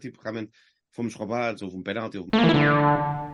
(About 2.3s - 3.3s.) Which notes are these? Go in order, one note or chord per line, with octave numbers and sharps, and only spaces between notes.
A3
A#3
E3
E4
D3